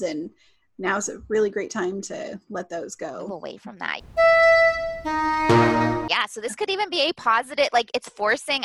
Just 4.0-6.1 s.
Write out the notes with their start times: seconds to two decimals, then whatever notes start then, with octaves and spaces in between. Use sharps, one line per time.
4.17 E5
5.04 D#4
5.49 A#2